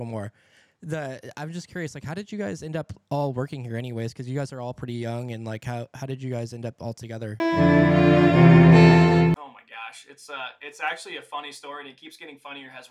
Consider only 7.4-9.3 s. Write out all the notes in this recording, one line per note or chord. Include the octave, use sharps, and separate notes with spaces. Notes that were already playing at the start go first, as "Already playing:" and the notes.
Already playing: E4
F2 D3
F4
E2 C3 E3
F4 A4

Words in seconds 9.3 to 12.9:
Oh gosh, it's uh, it's actually a funny story, and it keeps getting funnier as